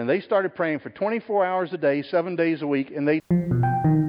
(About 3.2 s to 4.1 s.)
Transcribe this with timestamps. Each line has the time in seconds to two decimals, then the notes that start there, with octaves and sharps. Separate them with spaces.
3.31 F3
3.51 B2
3.63 G5
3.84 D#3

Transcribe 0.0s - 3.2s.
And they started praying for 24 hours a day, seven days a week, and they